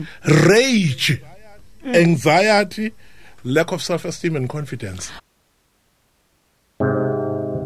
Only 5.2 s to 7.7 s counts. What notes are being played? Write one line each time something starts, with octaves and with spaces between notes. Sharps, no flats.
G#2 C3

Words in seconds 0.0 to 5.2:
rage, anxiety, lack of self esteem, and confidence.